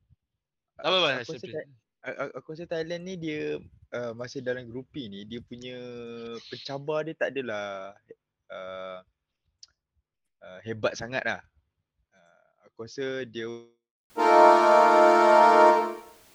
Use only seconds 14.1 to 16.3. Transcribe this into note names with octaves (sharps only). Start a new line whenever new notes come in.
A3 A#3 D#4 F4 A4 A#4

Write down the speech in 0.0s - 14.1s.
Apa Ban? Aku rasa, aku rasa Thailand ni dia uh, masih dalam grupi ni dia punya pencabar dia tak adalah uh, uh, hebat sangat lah. Uh, aku rasa dia